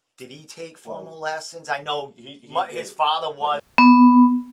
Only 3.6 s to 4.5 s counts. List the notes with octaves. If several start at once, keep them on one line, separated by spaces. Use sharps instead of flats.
B3